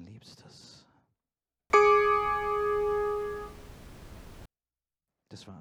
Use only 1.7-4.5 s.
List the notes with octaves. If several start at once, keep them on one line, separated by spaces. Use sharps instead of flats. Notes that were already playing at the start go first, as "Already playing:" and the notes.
G#4 D6 C#7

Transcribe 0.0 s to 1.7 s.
Liebstes.